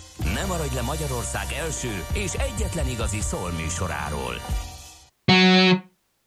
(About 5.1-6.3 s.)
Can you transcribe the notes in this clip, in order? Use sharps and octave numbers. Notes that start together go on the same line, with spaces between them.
F#3